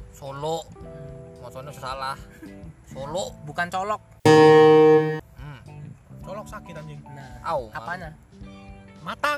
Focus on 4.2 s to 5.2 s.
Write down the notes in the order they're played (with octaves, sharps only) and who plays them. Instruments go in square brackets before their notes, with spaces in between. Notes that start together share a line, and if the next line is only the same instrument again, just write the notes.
[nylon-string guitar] D#3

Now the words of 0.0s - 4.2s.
Solo. Maksudnya salah. Solo. bukan colok